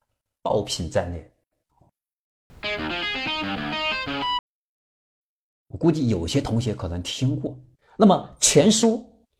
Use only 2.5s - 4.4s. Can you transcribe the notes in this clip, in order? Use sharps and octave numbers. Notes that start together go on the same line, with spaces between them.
G#3
D#2
F3
G#4
C4
D#4
G2
D2
D#4
C5
C#3
B5